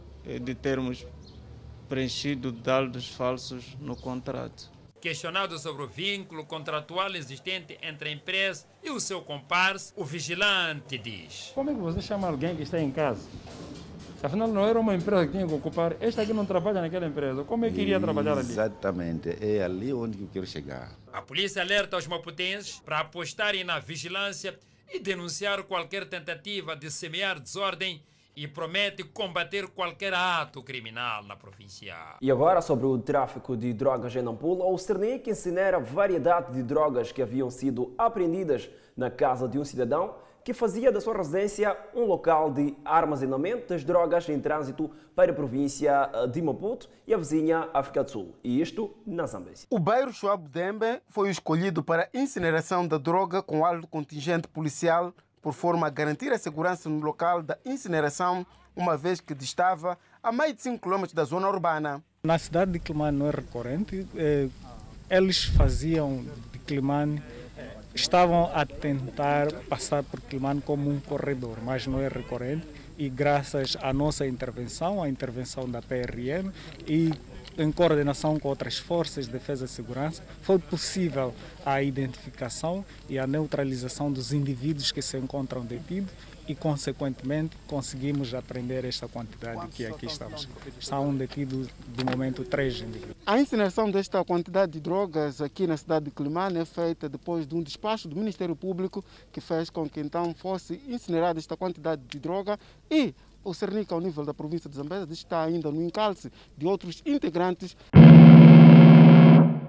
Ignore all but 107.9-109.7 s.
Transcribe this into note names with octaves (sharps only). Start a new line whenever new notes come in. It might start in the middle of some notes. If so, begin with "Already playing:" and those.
D3 E3 A3 A#3